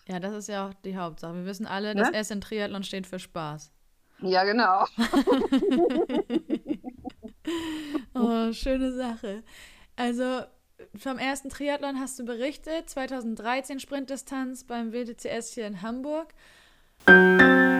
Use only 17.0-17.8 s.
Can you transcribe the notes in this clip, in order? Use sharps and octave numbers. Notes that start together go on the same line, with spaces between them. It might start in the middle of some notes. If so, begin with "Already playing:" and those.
F#3 G6
C4 A6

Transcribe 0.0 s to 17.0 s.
Ja, das ist ja auch die Hauptsache. Wir wissen alle, ne? dass S in Triathlon steht für Spaß. Ja, genau. oh, schöne Sache. Also, vom ersten Triathlon hast du berichtet, 2013 Sprintdistanz beim WTCS hier in Hamburg